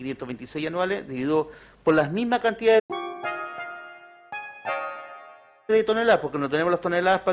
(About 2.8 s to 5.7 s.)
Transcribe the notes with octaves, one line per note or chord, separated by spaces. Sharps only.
F4 G4 C#6
D#5 F5 G#5
F5
G#5
C#5 D#5 F5 G5 A5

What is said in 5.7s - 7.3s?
de toneladas, porque no tenemos las toneladas para